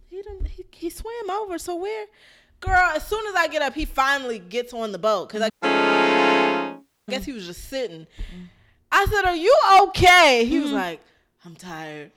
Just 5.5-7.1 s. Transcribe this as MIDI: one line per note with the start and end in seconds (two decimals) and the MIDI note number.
5.64 6.76 53
5.64 6.76 56
5.64 6.76 57
5.64 6.76 61
5.64 6.76 63
5.64 6.76 65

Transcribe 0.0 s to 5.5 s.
he didn't. He, he swam over. So where? Girl, as soon as I get up, he finally gets on the boat because I